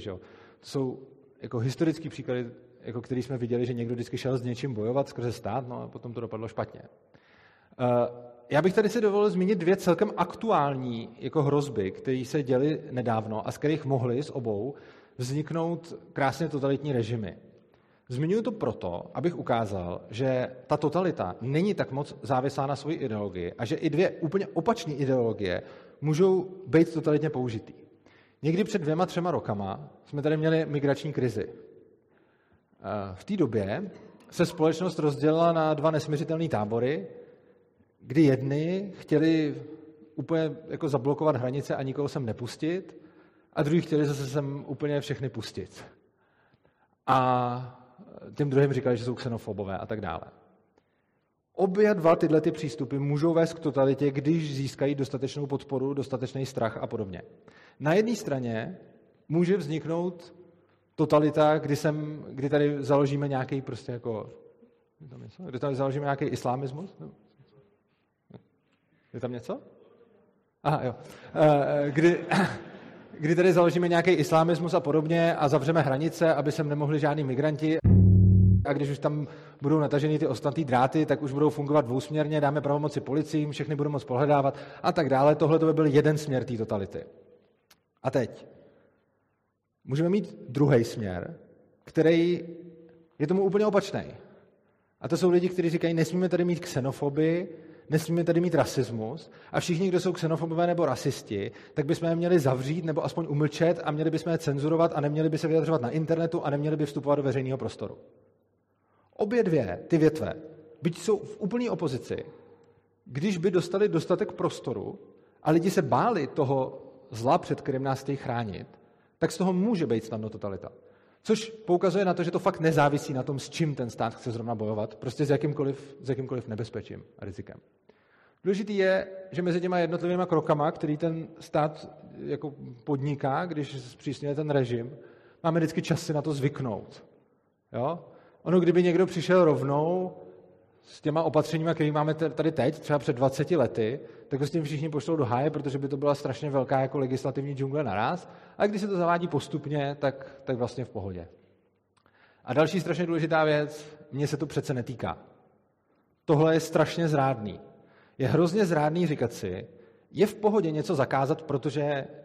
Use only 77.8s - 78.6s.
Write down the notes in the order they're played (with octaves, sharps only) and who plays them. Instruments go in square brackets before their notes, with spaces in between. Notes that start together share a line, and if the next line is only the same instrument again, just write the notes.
[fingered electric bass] B1 G2 F#3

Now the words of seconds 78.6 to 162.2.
a když už tam budou nataženy ty ostatní dráty, tak už budou fungovat dvousměrně, dáme pravomoci policím, všechny budou moc pohledávat a tak dále. Tohle to by byl jeden směr té totality. A teď. Můžeme mít druhý směr, který je tomu úplně opačný. A to jsou lidi, kteří říkají, nesmíme tady mít xenofobii, nesmíme tady mít rasismus a všichni, kdo jsou xenofobové nebo rasisti, tak bychom je měli zavřít nebo aspoň umlčet a měli bychom je cenzurovat a neměli by se vyjadřovat na internetu a neměli by vstupovat do veřejného prostoru. Obě dvě ty větve, byť jsou v úplné opozici, když by dostali dostatek prostoru a lidi se báli toho zla, před kterým nás chtějí chránit, tak z toho může být snadno totalita. Což poukazuje na to, že to fakt nezávisí na tom, s čím ten stát chce zrovna bojovat, prostě s jakýmkoliv, s jakýmkoliv nebezpečím a rizikem. Důležitý je, že mezi těma jednotlivými krokama, který ten stát jako podniká, když zpřísňuje ten režim, máme vždycky čas si na to zvyknout. Jo? Ono, kdyby někdo přišel rovnou s těma opatřeními, které máme tady teď, třeba před 20 lety, tak to s tím všichni pošlou do háje, protože by to byla strašně velká jako legislativní džungle naraz. A když se to zavádí postupně, tak, tak vlastně v pohodě. A další strašně důležitá věc, mně se to přece netýká. Tohle je strašně zrádný. Je hrozně zrádný říkat si, je v pohodě něco zakázat, protože